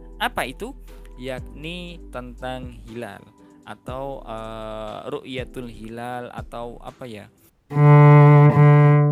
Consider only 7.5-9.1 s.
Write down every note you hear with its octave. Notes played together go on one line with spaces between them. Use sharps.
D3
D3